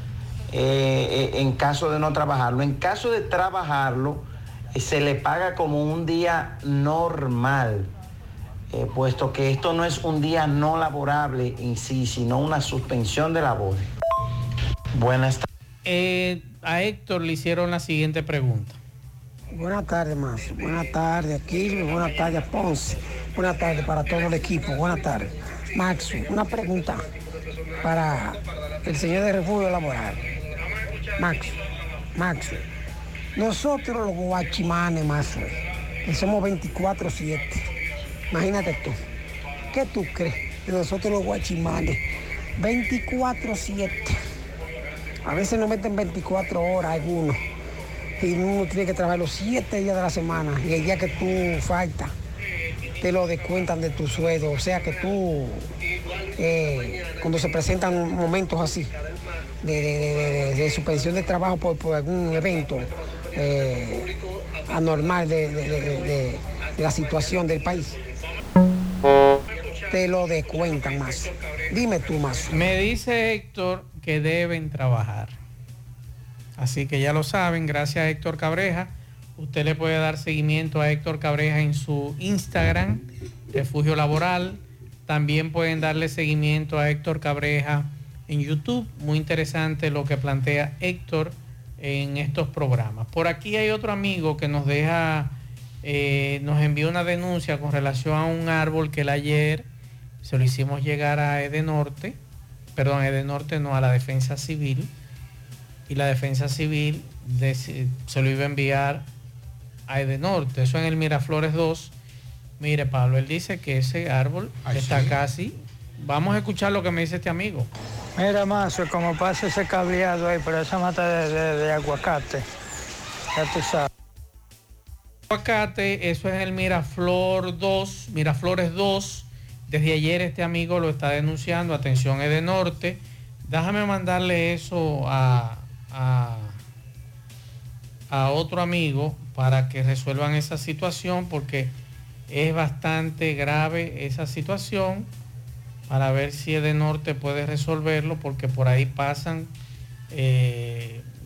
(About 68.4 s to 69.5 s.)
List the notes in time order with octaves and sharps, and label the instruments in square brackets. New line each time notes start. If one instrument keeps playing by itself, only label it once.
[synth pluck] F#3
[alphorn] C#3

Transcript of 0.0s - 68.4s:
eh, en caso de no trabajarlo. En caso de trabajarlo, se le paga como un día normal, eh, puesto que esto no es un día no laborable en sí, sino una suspensión de labores. Buenas tardes. Eh, a Héctor le hicieron la siguiente pregunta. Buenas tardes, más. Buenas tardes, aquí. Buenas tardes, Ponce. Buenas tardes para todo el equipo. Buenas tardes. Max, una pregunta para el señor de refugio laboral. Max, Max, nosotros los guachimanes, más, que somos 24-7. Imagínate tú. ¿Qué tú crees de nosotros los guachimanes? 24-7. A veces nos meten 24 horas algunos y uno tiene que trabajar los siete días de la semana y el día que tú faltas te lo descuentan de tu sueldo. O sea que tú, eh, cuando se presentan momentos así de, suspensión de trabajo por, por algún evento eh, anormal de la situación del país,